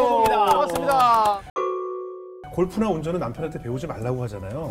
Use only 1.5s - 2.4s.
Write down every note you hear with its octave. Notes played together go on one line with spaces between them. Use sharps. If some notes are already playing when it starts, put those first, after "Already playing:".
F#4 A4 B4 C5 C#6 D6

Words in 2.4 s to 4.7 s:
골프나 운전은 남편한테 배우지 말라고 하잖아요.